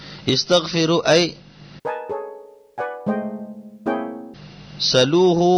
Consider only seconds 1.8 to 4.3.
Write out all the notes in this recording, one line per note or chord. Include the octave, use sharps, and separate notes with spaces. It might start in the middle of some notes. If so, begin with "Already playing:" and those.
A#4 B4 D#5 G#5 A5
G#4 A4 C#5
B4 D5 F#5 G#5
G#3 A3 C5 D#5 G5
A#3 C4 E4 G#4 C#5 G5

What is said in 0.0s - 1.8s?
استغفروا أي